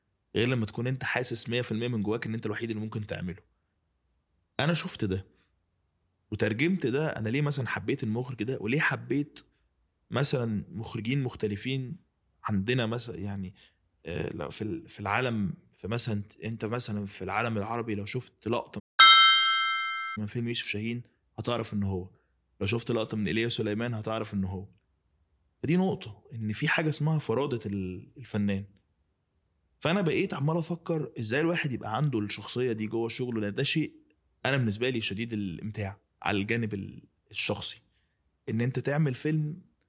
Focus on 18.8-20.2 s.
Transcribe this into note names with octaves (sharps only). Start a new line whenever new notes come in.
E6 G6 C7 G7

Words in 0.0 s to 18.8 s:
غير لما تكون انت حاسس 100% من جواك ان انت الوحيد اللي ممكن تعمله. أنا شفت ده وترجمت ده أنا ليه مثلا حبيت المخرج ده وليه حبيت مثلا مخرجين مختلفين عندنا مثلا يعني آه، لو في في العالم في مثلا انت مثلا في العالم العربي لو شفت لقطة